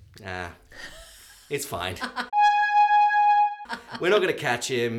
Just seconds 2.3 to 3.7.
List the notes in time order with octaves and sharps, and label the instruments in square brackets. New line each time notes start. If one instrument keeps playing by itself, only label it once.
[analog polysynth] G#5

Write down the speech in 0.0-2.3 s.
"Ah, it's fine.